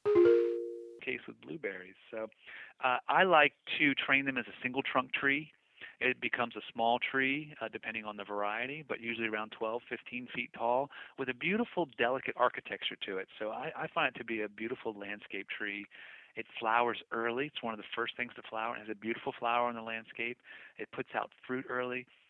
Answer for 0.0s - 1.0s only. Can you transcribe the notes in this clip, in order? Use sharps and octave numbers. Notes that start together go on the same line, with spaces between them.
G#4
F4
A#4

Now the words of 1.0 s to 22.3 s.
case with blueberries. So uh, I like to train them as a single trunk tree it becomes a small tree, uh, depending on the variety, but usually around 12, 15 feet tall, with a beautiful, delicate architecture to it. So I, I find it to be a beautiful landscape tree. It flowers early. It's one of the first things to flower. It has a beautiful flower in the landscape. It puts out fruit early,